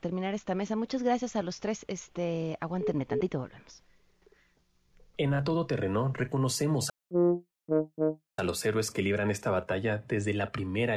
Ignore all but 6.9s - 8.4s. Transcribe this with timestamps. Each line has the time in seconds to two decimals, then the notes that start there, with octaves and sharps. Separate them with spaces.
7.14 F3
7.70 D#3
7.99 D#3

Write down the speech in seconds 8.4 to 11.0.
a los héroes que libran esta batalla desde la primera